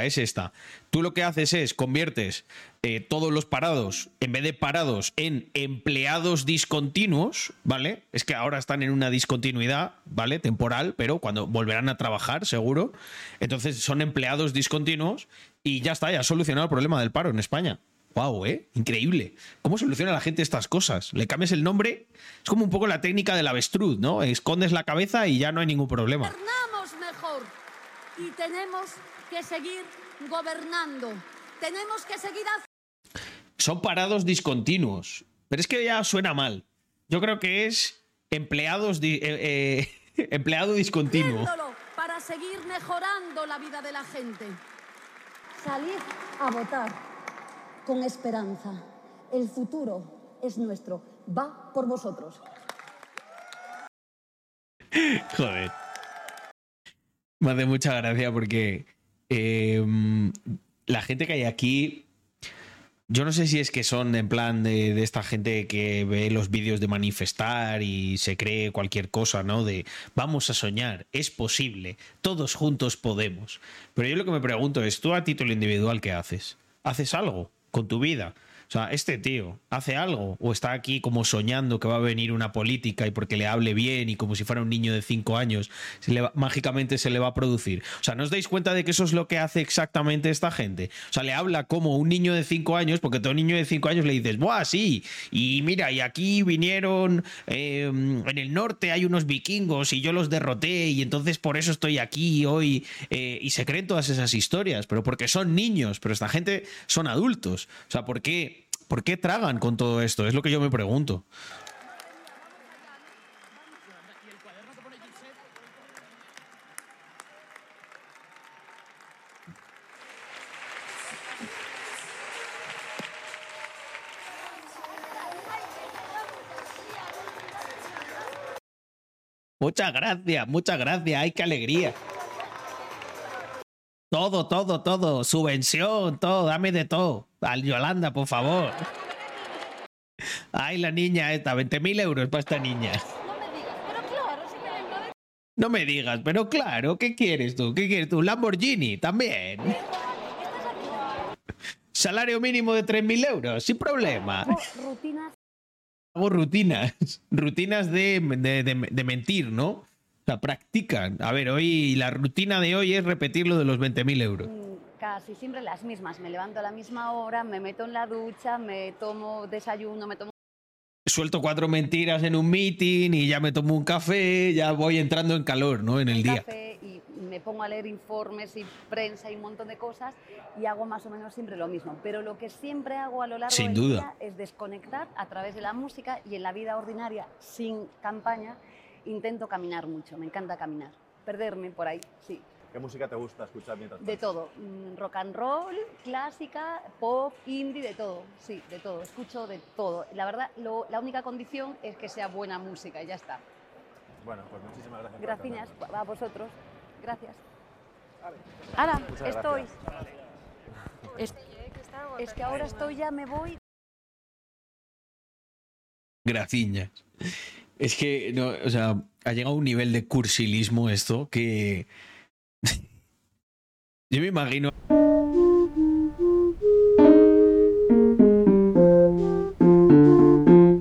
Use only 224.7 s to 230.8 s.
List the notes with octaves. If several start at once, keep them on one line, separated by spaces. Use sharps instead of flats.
D4 D#5
F4
D#4
F4
G#4
D4
D#4
A#3
G#3
G3
F3 C5
G4
F3 F4
D3
F4
D3
F3 F4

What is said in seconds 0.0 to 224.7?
es esta. Tú lo que haces es conviertes eh, todos los parados, en vez de parados, en empleados discontinuos, ¿vale? Es que ahora están en una discontinuidad, ¿vale? Temporal, pero cuando volverán a trabajar, seguro. Entonces son empleados discontinuos y ya está, ya has solucionado el problema del paro en España. Wow, ¿eh? Increíble. ¿Cómo soluciona la gente estas cosas? Le cambias el nombre, es como un poco la técnica del avestruz, ¿no? Escondes la cabeza y ya no hay ningún problema. mejor. Y tenemos que seguir gobernando. Tenemos que seguir haciendo. Son parados discontinuos. Pero es que ya suena mal. Yo creo que es empleados di- eh, eh, empleado discontinuo. para seguir mejorando la vida de la gente. Salid a votar con esperanza. El futuro es nuestro. Va por vosotros. Joder. Me hace mucha gracia porque eh, la gente que hay aquí, yo no sé si es que son en plan de esta gente que ve los vídeos de manifestar y se cree cualquier cosa, ¿no? De vamos a soñar, es posible, todos juntos podemos. Pero yo lo que me pregunto es, tú a título individual, ¿qué haces? ¿Haces algo con tu vida? Sea, este tío hace algo o está aquí como soñando que va a venir una política y porque le hable bien y como si fuera un niño de cinco años, mágicamente se le va a producir. O sea, ¿no os dais cuenta de que eso es lo que hace exactamente esta gente? O sea, le habla como un niño de cinco años, porque todo niño de cinco años le dices, ¡buah, sí! Y mira, y aquí vinieron, eh, en el norte hay unos vikingos y yo los derroté y entonces por eso estoy aquí hoy. eh, y se creen todas esas historias, pero porque son niños, pero esta gente son adultos. O sea, ¿por qué, ¿por qué tragan con todo esto? Es lo que yo me pregunto. Muchas gracias, muchas gracias. Ay, qué alegría. Todo, todo, todo. Subvención, todo. Dame de todo. Al Yolanda, por favor. Ay, la niña esta. 20.000 euros para esta niña. No me digas, pero claro, ¿qué quieres tú? ¿Qué quieres tú? ¿Un Lamborghini también. Salario mínimo de 3.000 euros, sin problema. Hago rutinas Hago rutinas, rutinas de, de- de- de mentir, ¿no? Sea, practican. A ver, hoy la rutina de hoy es repetir lo de los 20.000 euros. casi siempre las mismas. Me levanto a la misma hora, me meto en la ducha, me tomo desayuno, me tomo Suelto cuatro mentiras en un meeting y ya me tomo un café, ya voy entrando en calor, ¿no? En el un día. café y me pongo a leer informes y prensa y un montón de cosas y hago más o menos siempre lo mismo. Pero lo que siempre hago a lo largo Sin del duda. día es desconectar a través de la música y en la vida ordinaria, sin campaña, intento caminar mucho. Me encanta caminar. perderme por ahí, sí. ¿Qué música te gusta escuchar mientras De todo, mm, rock and roll, clásica, pop, indie, de todo, sí, de todo, escucho de todo. La verdad, lo- la única condición es que sea buena música y ya está. Bueno, pues muchísimas gracias. Gracias a vosotros, gracias. Ahora, estoy. gracias. Es, es que ahora estoy, ya me voy. Graciñas. Es que, no, o sea, ha llegado a un nivel de cursilismo esto que. Yo me imagino